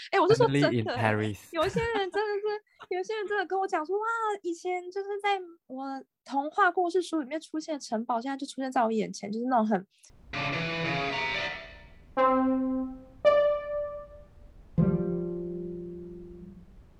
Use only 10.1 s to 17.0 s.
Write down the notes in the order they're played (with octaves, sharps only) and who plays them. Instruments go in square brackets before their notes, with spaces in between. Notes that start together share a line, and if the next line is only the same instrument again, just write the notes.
[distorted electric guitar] C#3 D4
E3
C#3
E5 A#5
D5 E5
[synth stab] C4
D5
[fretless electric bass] F3 G3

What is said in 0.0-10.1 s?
哎、欸，我是说真的，有些人真的是，有些人真的跟我讲说，哇，以前就是在我童话故事书里面出现的城堡，现在就出现在我眼前，就是那种很